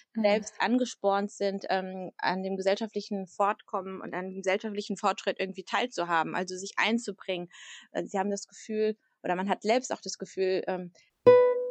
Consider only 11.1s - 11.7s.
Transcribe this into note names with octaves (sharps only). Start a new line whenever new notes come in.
B4